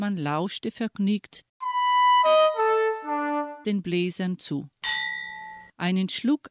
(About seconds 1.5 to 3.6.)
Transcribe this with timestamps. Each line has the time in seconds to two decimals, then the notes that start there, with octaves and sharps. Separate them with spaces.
1.63 B5
2.23 D#5
2.57 A4
3.05 D4